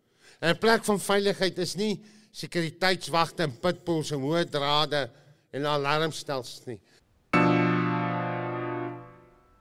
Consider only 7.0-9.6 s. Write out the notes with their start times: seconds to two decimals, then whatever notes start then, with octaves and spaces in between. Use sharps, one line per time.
7.33 B2 F3 D4 E6 C#7 E7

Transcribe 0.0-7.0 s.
En 'n plek van veiligheid is nie sekuriteitswagte en pitbulls en hoë drade en alarmstelsels nie.